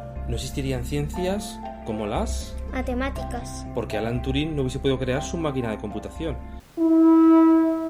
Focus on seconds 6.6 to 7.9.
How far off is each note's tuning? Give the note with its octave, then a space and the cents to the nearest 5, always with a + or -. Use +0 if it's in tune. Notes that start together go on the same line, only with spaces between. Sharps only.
E4 -25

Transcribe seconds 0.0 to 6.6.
no existirían ciencias como las... Matemáticas. Porque Alan Turing no hubiese podido crear su máquina de computación.